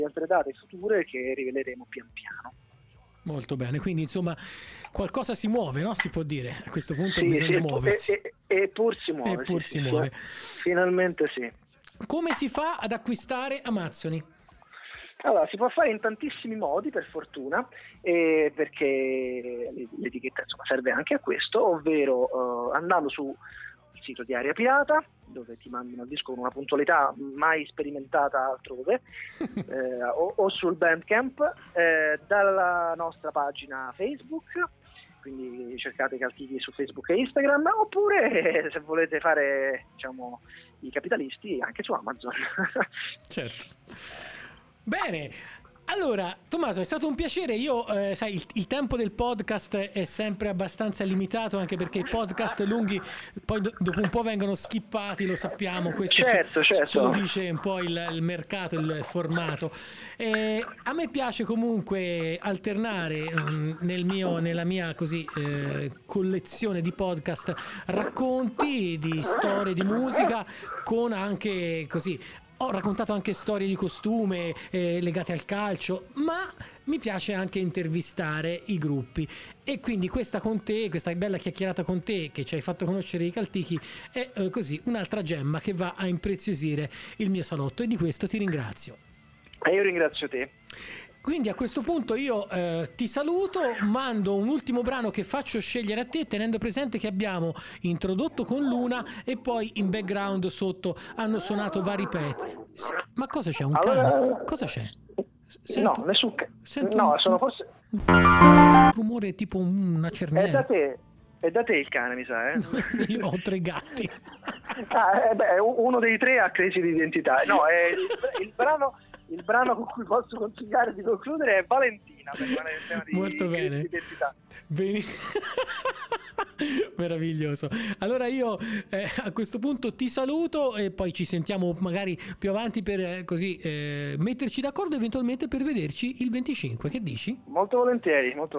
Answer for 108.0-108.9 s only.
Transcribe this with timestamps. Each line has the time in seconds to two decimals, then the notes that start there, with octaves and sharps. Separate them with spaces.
108.08 F2
108.14 F6
108.25 D6
108.41 F3 D4 C6
108.58 A5
108.74 G5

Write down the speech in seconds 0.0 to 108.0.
altre date future che riveleremo pian piano. Molto bene, quindi insomma qualcosa si muove, no? Si può dire. A questo punto Sì, bisogna sì, e- muoversi. E, e, eppur si muove. Eppur sì, si muove. Finalmente sì. Come si fa ad acquistare Amazzoni? Allora, si può fare in tantissimi modi, per fortuna, eh, perché l'etichetta insomma, serve anche a questo, ovvero eh, andando sul sito di Aria Pirata, dove ti mandano il disco con una puntualità mai sperimentata altrove, eh, o, o sul Bandcamp, eh, dalla nostra pagina Facebook, quindi cercate Caltighi su Facebook e Instagram, oppure se volete fare diciamo, i capitalisti anche su Amazon. Certo. Bene. Allora, Tommaso, è stato un piacere. Io, eh, sai, il, il tempo del podcast è sempre abbastanza limitato, anche perché i podcast lunghi poi do- dopo un po' vengono skippati, lo sappiamo. Questo Certo, ce, certo. ce lo dice un po' il, il mercato, il formato. Eh, a me piace comunque alternare mm, nel mio, nella mia così, eh, collezione di podcast racconti di storie di musica con anche così ho raccontato anche storie di costume eh, legate al calcio, ma mi piace anche intervistare i gruppi. E quindi questa con te, questa bella chiacchierata con te che ci hai fatto conoscere i Caltichi, è eh, così un'altra gemma che va a impreziosire il mio salotto e di questo ti ringrazio. E io ringrazio te. Quindi a questo punto io eh, ti saluto, mando un ultimo brano che faccio scegliere a te, tenendo presente che abbiamo introdotto con Luna e poi in background sotto hanno suonato vari pezzi. Ma cosa c'è? Un Allora- cane? Cosa c'è? Sento- no, nessun ca- sento No, un, sono forse... un